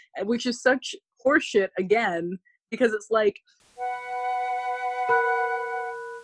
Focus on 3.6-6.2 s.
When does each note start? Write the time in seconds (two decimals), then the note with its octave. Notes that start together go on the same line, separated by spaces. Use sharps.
3.77 B4 F#5
5.09 A#4 B5 F#6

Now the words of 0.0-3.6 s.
which is such horseshit again because it's like